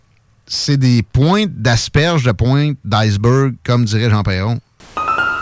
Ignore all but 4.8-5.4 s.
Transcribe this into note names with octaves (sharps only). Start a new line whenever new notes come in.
D#6
E6
F6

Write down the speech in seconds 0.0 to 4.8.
c'est des points d'asperge, de points d'iceberg, comme dirait Jean Perron.